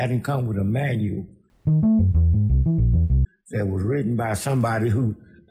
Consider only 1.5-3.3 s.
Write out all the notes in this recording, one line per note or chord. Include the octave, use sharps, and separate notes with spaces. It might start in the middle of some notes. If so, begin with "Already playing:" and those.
D#3
A3
F#2
E2
G#2
C2
E3
A#1
E2
C2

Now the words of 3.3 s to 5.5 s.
that was written by somebody who